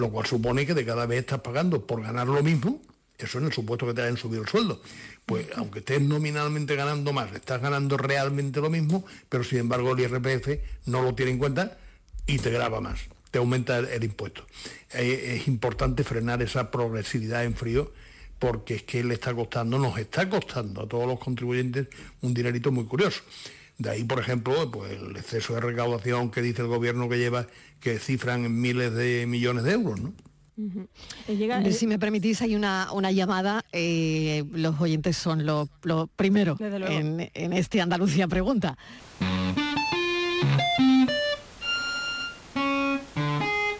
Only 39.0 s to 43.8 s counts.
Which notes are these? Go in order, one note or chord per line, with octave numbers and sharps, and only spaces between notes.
F#2
D4
A5
F4
C#2
F5
C4
D5
F6
C#4
D3
G#4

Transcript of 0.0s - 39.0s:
lo cual supone que de cada vez estás pagando por ganar lo mismo, eso en el supuesto que te hayan subido el sueldo. Pues aunque estés nominalmente ganando más, estás ganando realmente lo mismo, pero sin embargo el IRPF no lo tiene en cuenta y te graba más, te aumenta el, impuesto. Eh, es importante frenar esa progresividad en frío porque es que le está costando, nos está costando a todos los contribuyentes un dinerito muy curioso. De ahí, por ejemplo, pues el exceso de recaudación que dice el gobierno que lleva, que cifran en miles de millones de euros, ¿no? Eh, si me permitís, hay una, una llamada. Eh, los oyentes son lo, primero en, este Andalucía Pregunta.